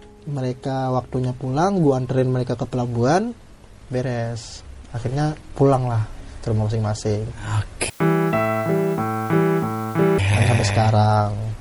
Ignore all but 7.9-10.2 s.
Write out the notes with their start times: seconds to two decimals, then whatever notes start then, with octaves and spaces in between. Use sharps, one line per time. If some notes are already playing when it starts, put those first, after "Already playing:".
8.00 E3 G3
8.32 A2 E5
8.66 E3 G3
8.98 A2
9.30 E3 G3
9.62 A2
9.95 E3 G3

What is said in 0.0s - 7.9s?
mereka waktunya pulang gue anterin mereka ke pelabuhan beres. Akhirnya pulang lah ke rumah masing-masing. Oke.